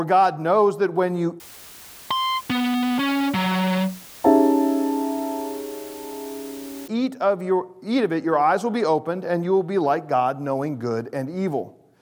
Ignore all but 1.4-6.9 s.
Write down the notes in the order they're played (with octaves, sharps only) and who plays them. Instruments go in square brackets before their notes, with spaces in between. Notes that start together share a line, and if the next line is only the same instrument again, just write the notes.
[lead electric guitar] C6
B3
C#4
F#3
[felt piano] C#4 D#4 G4 G#4 E5 A5